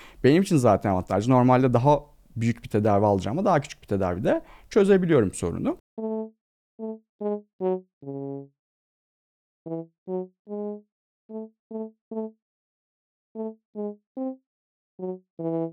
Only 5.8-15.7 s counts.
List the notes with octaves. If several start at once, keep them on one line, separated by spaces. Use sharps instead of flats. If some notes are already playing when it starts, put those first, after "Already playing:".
A3
A3
G#3
F#3
C#3
E3
F#3
G#3
A3
A3
A3
A3
G#3
C4
F#3
E3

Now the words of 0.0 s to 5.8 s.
Benim için zaten avantajlı. Normalde daha büyük bir tedavi alacağım ama daha küçük bir tedavide çözebiliyorum sorunu.